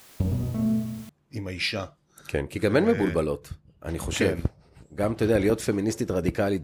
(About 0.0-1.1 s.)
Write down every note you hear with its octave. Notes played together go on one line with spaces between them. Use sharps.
F#2
B2
B2
A3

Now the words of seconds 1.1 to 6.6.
עם האישה. כן, כי גם הן מבולבלות, אני חושב, כן. גם אתה יודע, להיות פמיניסטית רדיקלית